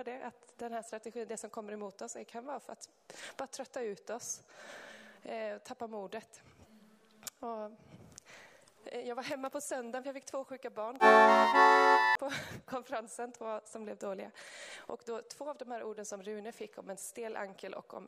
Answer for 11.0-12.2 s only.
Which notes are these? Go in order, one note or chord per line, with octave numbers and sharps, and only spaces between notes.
A3 C#4 F#4 A4 G5 A5
A#5 C6
C#4 F#4 A4 A5 B5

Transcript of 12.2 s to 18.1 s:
på konferensen, två som blev dåliga. Och då, två av de här orden som Rune fick om en stel ankel och om